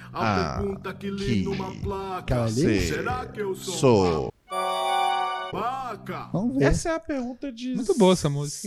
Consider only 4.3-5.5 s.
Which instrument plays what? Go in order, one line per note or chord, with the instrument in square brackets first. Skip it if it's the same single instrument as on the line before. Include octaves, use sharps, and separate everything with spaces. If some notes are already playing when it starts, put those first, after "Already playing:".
[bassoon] F#3 [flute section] C5 E5 G5 [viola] F#5 [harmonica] D6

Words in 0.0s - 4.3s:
Ah, A pergunta que li que numa placa. Será que eu sou, Sou.